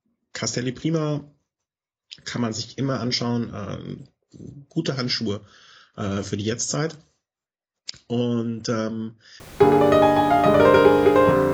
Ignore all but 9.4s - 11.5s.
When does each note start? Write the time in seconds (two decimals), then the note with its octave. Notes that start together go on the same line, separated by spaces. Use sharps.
9.60 G2 D3 G3 A#3 G#4
9.72 G#4
9.81 D5
9.92 D#5
10.02 G#5
10.16 G#5
10.30 F5
10.44 G2 D3 G#3 D#5
10.54 D5
10.60 A#4
10.65 C5
10.74 A#4
10.85 G#4
11.06 G#4
11.16 C5
11.27 F2 D3 G3